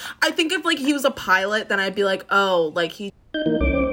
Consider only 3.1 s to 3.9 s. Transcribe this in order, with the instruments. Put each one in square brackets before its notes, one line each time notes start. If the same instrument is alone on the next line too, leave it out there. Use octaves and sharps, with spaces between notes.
[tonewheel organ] D#4 G6
E3 A#3 D#4
[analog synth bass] C2 [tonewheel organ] C#4 D6
[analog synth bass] C4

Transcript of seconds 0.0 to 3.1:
I think if like he was a pilot, then I'd be like, oh, like he